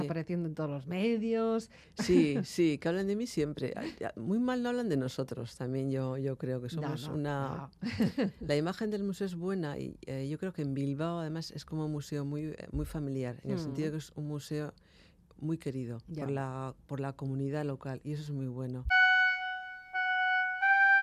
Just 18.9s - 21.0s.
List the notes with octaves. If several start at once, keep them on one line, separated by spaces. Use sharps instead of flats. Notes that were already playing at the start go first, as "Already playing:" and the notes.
Already playing: F#5
F#5
G5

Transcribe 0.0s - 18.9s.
apareciendo en todos los medios. Sí, sí, que hablan de mí siempre. Muy mal no hablan de nosotros, también yo, yo creo que somos no, no, una... no. La imagen del museo es buena y eh, yo creo que en Bilbao además es como un museo muy, muy familiar, en el Mm. sentido que es un museo muy querido Ya. por la, por la comunidad local y eso es muy bueno.